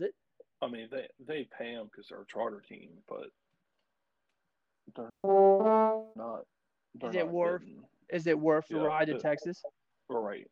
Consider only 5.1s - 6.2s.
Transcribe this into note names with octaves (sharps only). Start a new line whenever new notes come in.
G3
A3